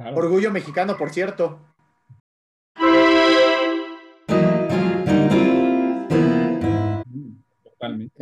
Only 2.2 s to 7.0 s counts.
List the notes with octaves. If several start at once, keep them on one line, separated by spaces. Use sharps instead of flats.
E4 G4 C5 E5 B5
E3 F#3 A3 A#3 E4 D#5
F3 F#3 G#3 F4 G#4 F5
D3 G3 A#3 C4 D#4
A#3 C4 E4 F4 G4
C#3 F3 A#3 B3 E4
G#2 E4